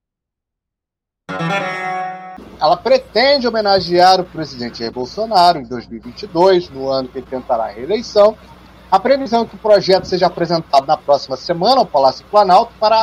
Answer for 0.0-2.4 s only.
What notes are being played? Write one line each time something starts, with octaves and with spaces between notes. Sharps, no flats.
F#2
E3
G3
F#3